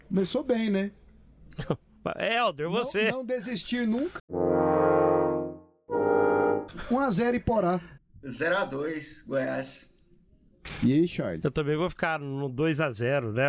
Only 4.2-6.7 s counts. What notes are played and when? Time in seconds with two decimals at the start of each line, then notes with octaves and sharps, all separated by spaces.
4.32 F2 D#3
5.91 G#1 G2 G#4 A#4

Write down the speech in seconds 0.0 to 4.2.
Começou bem, né? Helder, você. Não, não desistir nunca.